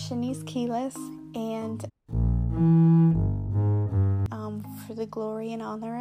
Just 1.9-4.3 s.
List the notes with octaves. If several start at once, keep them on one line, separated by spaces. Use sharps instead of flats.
A#1
E3
G1
G#2
G2